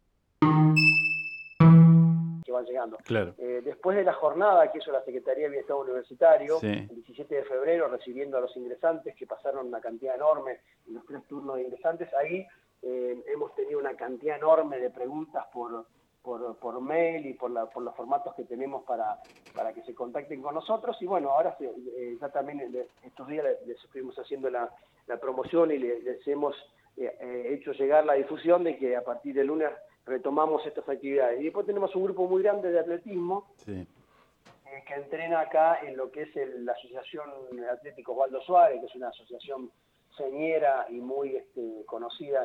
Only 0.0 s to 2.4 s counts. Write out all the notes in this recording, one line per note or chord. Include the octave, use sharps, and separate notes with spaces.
D#3
E7
E3